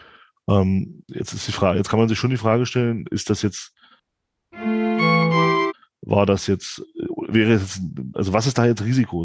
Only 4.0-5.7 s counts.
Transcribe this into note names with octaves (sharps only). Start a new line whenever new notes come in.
A3 F4
E3 C#6
E4 G4 C6